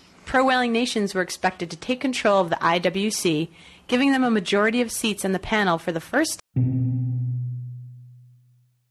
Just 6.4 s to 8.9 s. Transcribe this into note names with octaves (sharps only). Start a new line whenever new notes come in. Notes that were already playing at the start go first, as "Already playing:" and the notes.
B2 C4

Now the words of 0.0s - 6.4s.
Pro whaling nations were expected to take control of the IWC, giving them a majority of seats on the panel for the first